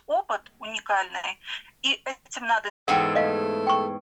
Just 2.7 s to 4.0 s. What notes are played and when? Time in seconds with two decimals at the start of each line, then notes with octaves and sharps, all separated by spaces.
2.88 E2 G#2 A4 F#5 G5
3.15 A3 D#5 F5
3.67 G5 C#6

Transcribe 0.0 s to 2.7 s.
опыт уникальный, и этим надо